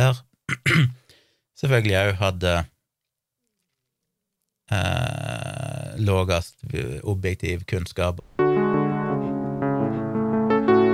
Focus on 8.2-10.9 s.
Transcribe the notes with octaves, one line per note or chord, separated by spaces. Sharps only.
D3 F#4
G#3
D3
G#3
C#3
C#3
C#3
C#3
A2
A3
A3
A3
C#4 A4
A2 F#4